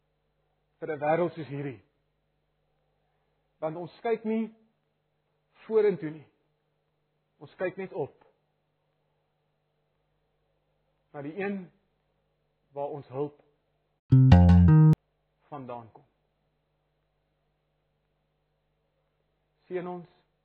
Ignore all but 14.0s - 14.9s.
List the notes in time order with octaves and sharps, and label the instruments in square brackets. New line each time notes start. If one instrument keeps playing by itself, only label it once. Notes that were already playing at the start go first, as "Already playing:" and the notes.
[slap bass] C3
F2
F2
D#3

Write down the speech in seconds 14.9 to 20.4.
vandaan kom. Sien ons